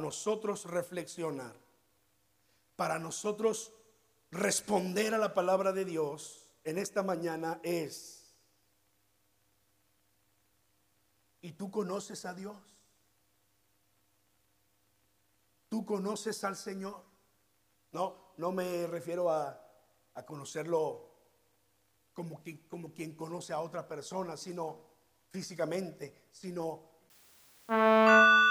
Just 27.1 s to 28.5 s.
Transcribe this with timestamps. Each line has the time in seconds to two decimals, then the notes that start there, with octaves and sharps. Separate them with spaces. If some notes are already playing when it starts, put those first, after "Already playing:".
27.71 A3
28.07 D6 F#6 E7